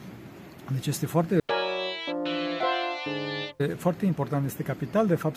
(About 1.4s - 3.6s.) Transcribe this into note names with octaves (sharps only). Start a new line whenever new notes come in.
F#3 E4 A#4 D5 G#5
F3 D4
E3
D4 F4 C5 E5 F#5
G#2 D3